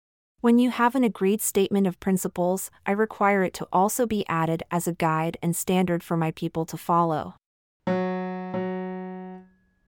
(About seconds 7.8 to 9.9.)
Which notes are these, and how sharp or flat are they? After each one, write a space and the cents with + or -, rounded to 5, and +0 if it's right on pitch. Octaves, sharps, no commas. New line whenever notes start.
F#3 -10
F#3 +0